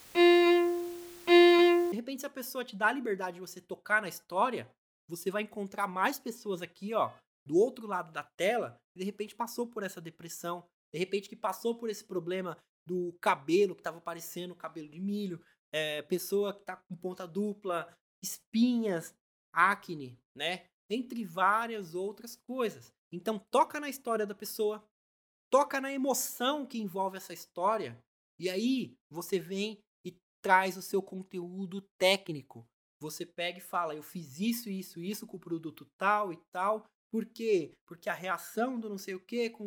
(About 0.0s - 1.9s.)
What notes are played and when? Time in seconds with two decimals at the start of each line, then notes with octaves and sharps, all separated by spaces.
0.15 F4
1.28 F4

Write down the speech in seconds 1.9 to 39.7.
repente, se a pessoa te dá a liberdade de você tocar na história, você vai encontrar mais pessoas aqui, ó, do outro lado da tela, que de repente passou por essa depressão, de repente que passou por esse problema do cabelo que estava parecendo cabelo de milho, é, pessoa que está com ponta dupla, espinhas, acne, né? Entre várias outras coisas. Então toca na história da pessoa, toca na emoção que envolve essa história, e aí você vem e traz o seu conteúdo técnico. Você pega e fala, eu fiz isso, isso, isso com o produto tal e tal, por quê? Porque a reação do não sei o que com